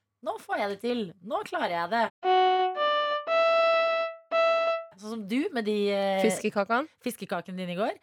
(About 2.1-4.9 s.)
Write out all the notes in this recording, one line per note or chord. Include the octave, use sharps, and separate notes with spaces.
F#4
D5
E5
E5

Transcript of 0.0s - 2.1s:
nå får jeg det til. Nå klarer jeg det.